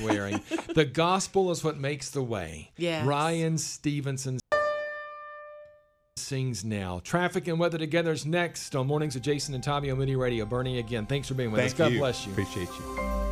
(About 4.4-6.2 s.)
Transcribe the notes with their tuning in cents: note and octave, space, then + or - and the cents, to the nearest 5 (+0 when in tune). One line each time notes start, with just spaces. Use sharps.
D5 +20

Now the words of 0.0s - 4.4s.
wearing. The gospel is what makes the way. Yeah. Ryan Stevenson